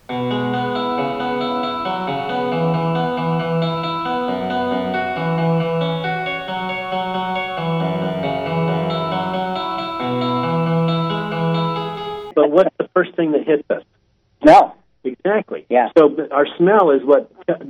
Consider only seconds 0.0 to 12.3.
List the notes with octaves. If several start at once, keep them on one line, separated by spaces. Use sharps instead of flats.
B2
G#3
B3
E4
C#3
B3
E4
E4
F#3
C#3
B3
E3
E3
B3
E3
E3
E4
E4
B3
F#2
B3
F#2
F#4
E3
E3
E3
C#4
F#4
C#5
F#3
C#5
F#3
F#3
C#5
E3
F#2
F#2
C#3
E3
F#2
E4
F#3
F#3
E4
E4
B2
E4
E3
E3
E4
G#3
E3
E4
G#4
G#4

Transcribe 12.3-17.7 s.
but what's the first thing that hits us? No. Exactly. Yeah. So our smell is what